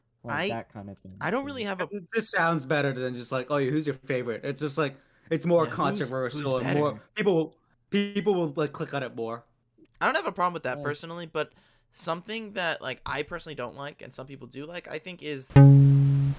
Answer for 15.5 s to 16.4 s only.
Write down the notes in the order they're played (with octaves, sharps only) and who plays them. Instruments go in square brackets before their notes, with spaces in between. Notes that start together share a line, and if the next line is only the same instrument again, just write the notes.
[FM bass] C#3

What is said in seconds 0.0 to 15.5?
like I- that kind of thing I don't really have a This sounds better than just like, oh, who's your favorite? It's just like it's more Yeah, controversial who's and more better? people people will like click on it more. I don't have a problem with that Yeah. personally, but something that like I personally don't like and some people do like, I think is